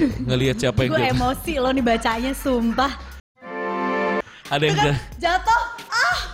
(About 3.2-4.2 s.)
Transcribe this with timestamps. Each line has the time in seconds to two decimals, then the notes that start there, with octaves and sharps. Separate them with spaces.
3.43 G3 C4 F4 A4 D5